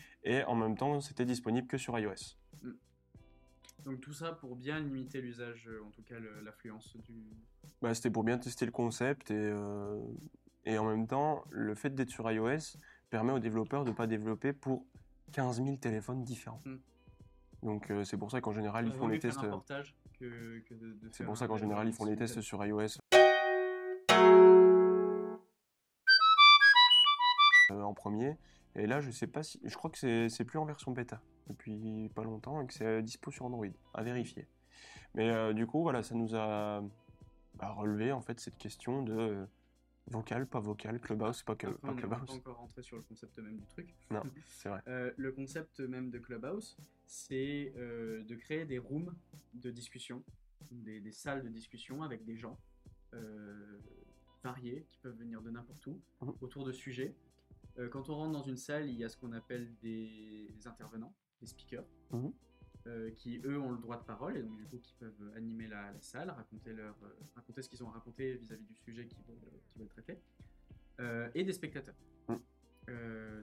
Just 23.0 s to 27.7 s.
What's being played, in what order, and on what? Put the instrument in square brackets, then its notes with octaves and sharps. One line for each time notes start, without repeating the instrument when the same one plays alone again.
[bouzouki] F#4 D#5 G5
F#3 A3 G#4 A#4
[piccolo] G6
E6
D6
G#6
B5
F#7
D6
B5
D6
B6